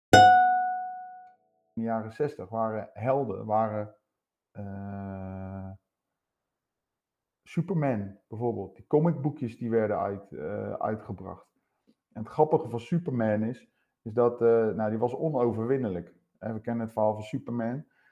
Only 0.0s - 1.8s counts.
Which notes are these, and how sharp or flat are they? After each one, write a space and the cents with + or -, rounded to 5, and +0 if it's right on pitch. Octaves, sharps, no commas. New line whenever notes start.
F#5 -10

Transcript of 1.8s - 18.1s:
de jaren 60 waren helden, waren eh, Superman bijvoorbeeld, die comicboekjes die werden uit, eh, uitgebracht. En het grappige van Superman is, is dat, eh, nou die was onoverwinnelijk. We kennen het verhaal van Superman.